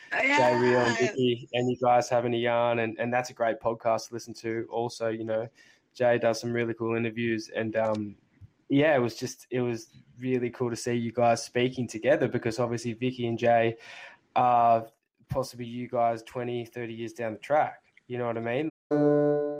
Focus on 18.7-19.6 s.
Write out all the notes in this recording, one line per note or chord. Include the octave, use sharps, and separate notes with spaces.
D3